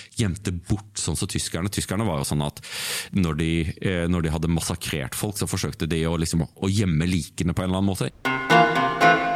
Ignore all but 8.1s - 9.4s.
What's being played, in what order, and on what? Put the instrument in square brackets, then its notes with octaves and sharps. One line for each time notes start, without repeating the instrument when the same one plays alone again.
[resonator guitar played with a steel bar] C3
E3 A#3 F4
C3
E3 A3 C4 F4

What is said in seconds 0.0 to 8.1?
gjemte bort, sånn som tyskerne. Tyskerne var jo sånn at når de, når de hadde massakrert folk, så forsøkte de å, liksom, å, gjemme likene på en eller annen måte.